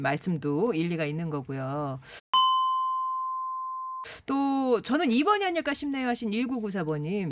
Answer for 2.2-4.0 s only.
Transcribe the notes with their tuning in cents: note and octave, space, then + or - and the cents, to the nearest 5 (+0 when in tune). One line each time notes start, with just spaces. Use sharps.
C6 -10